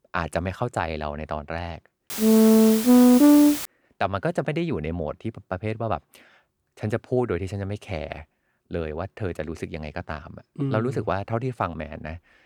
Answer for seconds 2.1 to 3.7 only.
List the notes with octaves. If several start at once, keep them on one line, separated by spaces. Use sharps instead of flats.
A3
B3
D4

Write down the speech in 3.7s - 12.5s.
แต่มันก็จะไม่ได้อยู่ในโหมดที่ประเภทว่าแบบฉันจะพูดโดยที่ฉันจะไม่แคร์เลยว่าเธอจะรู้สึกยังไงก็ตามอะอืมเรารู้สึกว่าเท่าที่ฟังแมนนะ